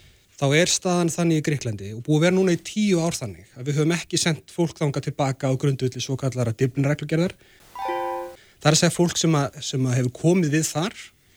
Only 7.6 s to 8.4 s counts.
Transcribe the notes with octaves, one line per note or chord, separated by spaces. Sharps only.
F4 C5 G5 A5 B5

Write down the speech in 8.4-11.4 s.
það er að segja fólk sem, að, sem að hefur komið við þar